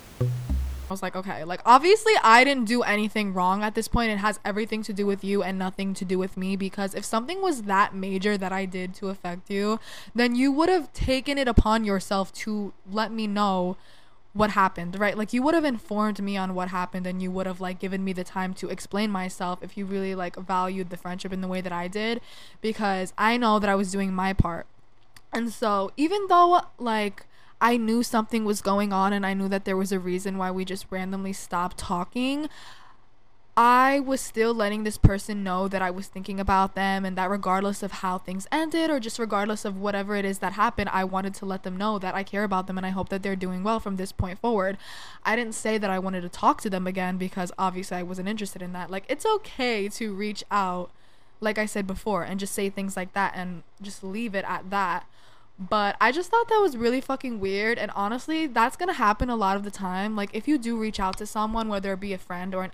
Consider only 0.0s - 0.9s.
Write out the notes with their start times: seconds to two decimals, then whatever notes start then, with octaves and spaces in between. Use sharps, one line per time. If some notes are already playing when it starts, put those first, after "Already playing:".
0.21 B2
0.50 C2